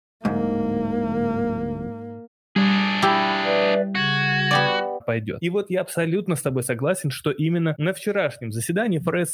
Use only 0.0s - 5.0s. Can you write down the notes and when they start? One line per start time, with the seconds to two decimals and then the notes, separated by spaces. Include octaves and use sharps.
0.25 D1 G#2 A#3
2.56 G3 D4 G#4
3.02 E4 G4 B5
3.44 B4 D5 E5
3.95 C#3 F#4 G#6
4.51 B3 G4 D5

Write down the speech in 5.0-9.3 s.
пойдет. И вот я абсолютно с тобой согласен, что именно на вчерашнем заседании ФРС